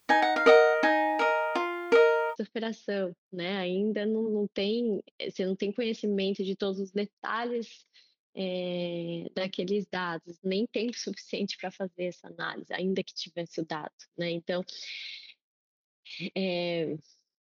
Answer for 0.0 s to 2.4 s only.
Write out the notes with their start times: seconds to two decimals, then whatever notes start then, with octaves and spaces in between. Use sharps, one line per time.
0.09 D#4 G#5
0.22 F#5
0.36 F5
0.46 A#4 D#5 F#5
0.83 D#4 G#5
1.19 A#4 D#5
1.55 F4
1.92 A#4 D#5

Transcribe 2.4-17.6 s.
da operação, né? Ainda não, não, tem, você não tem conhecimento de todos os detalhes é, daqueles dados, nem tempo suficiente para fazer essa análise, ainda que tivesse o dado, né? Então, é,